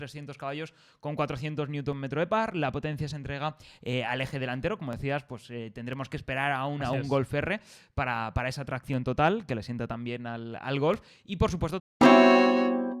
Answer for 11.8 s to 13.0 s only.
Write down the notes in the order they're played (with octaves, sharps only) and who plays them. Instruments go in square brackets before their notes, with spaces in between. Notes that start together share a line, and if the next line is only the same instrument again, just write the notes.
[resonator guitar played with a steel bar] G3 C4 E4 [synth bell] B3 [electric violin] F#4 C#5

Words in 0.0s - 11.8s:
300 caballos con 400 Nm de par, la potencia se entrega eh, al eje delantero, como decías, pues eh, tendremos que esperar aún a un es. Golf R para, para esa tracción total, que le sienta también al, al Golf, y por supuesto